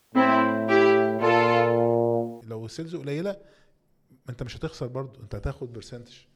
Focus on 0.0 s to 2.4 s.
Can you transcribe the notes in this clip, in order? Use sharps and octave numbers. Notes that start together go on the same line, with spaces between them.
A2 C4 E4
E4 G4
A#2 F4 A4